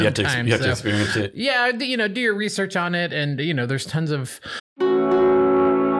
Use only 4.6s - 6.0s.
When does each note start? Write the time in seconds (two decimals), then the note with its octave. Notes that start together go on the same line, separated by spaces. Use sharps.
4.79 E3 A3 C#4 F#4
5.11 F#4